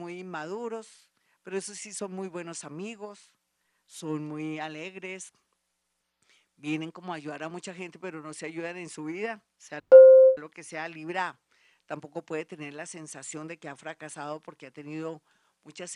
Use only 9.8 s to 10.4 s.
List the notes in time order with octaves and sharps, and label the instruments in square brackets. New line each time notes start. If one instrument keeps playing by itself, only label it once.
[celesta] C5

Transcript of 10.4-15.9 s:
lo que sea, Libra tampoco puede tener la sensación de que ha fracasado porque ha tenido muchas